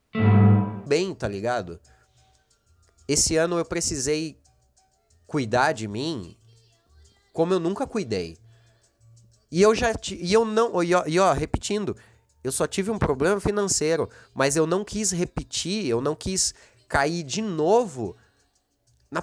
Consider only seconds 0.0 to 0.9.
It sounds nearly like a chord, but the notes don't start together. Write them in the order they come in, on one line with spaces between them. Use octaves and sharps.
A3 G#2 G3